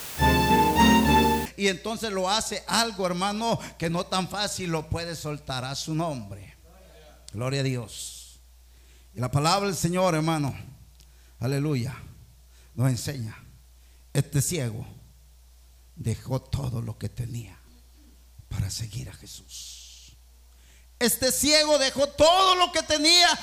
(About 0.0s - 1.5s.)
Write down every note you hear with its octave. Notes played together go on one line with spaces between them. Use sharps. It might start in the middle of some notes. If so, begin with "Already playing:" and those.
D2 C3 F3 G#3 A5
F#2 D#3 G#3 B3
D2 C#3 F#3 A3 C4 A#5
D2 D3 G3 A#3 A5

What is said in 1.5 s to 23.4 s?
Y entonces lo hace algo, hermano, que no tan fácil lo puede soltar a su nombre. Gloria a Dios. Y la palabra del Señor, hermano aleluya, nos enseña. Este ciego dejó todo lo que tenía para seguir a Jesús. Este ciego dejó todo lo que tenía